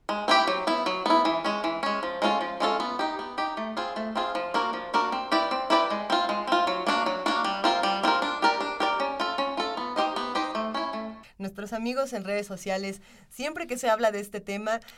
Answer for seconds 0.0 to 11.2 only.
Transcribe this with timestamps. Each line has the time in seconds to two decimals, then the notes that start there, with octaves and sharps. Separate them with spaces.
0.09 G#3
0.28 C4 E4 G4
0.47 F#3
0.67 B3 E4
0.86 F#3
1.06 B3 E4
1.25 E3
1.44 G#3 C#4
1.64 E3
1.83 G#3 C#4
2.03 F3
2.22 G#3 C#4 F4 A4
2.41 F3
2.60 G#3 C#4 F4 A4
2.80 B3
2.99 D#4 G4
3.19 B3
3.38 D#4 G4
3.57 A3
3.77 C4 F4 G#4
3.96 A3
4.15 C4 F4 G#4
4.35 F3
4.54 A#3 D4 F#4 A#4
4.73 F3
4.94 A#3 D4 F#4 A#4
5.12 C4
5.32 E4 G4 B4 D5
5.51 C4
5.70 E4 G4 B4 D5
5.90 G#3
6.10 C4 F4
6.29 G#3
6.47 C4 F4
6.67 F#3
6.87 A#3 D4 F#4
7.06 F#3
7.26 A#3 D4 F#4
7.44 G3
7.64 C4 F4 A#4
7.83 G3
8.03 C4 F4 A#4
8.22 D4
8.42 G4 A#4 D5
8.61 D4
8.80 G4 A#4 D5
9.00 C#4
9.20 F4 A4
9.38 C#4
9.57 F4 A4
9.77 B3
9.96 D#4 G4 C5 D#5
10.16 B3
10.35 D#4 G4 C5 D#5
10.55 A3
10.74 C#4 E4
10.93 A3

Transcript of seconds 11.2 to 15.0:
Nuestros amigos en redes sociales, siempre que se habla de este tema,